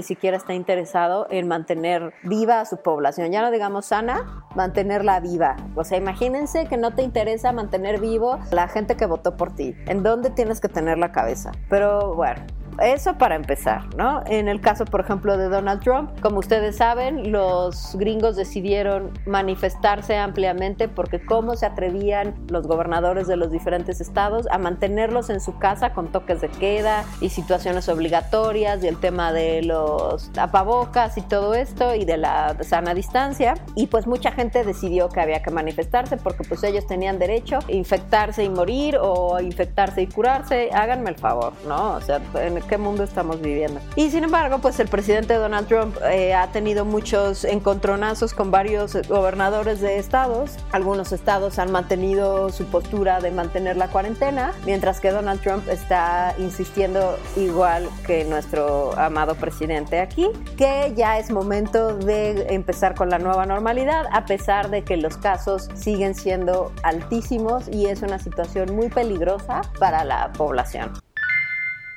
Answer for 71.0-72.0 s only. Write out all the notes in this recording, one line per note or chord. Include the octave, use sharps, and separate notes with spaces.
A6
F#6
C7